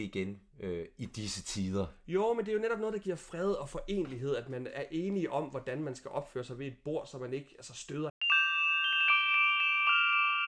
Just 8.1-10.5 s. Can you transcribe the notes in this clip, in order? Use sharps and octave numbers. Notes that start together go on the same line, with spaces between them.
F7
D6 G6 E7
G7
F7
E7
D6 G6 D7
E7
E7
D6 F6 F7
E7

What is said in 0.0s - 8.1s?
det igen øh, i disse tider. Jo, men det er jo netop noget, der giver fred og forenlighed, at man er enige om, hvordan man skal opføre sig ved et bord, så man ikke altså, støder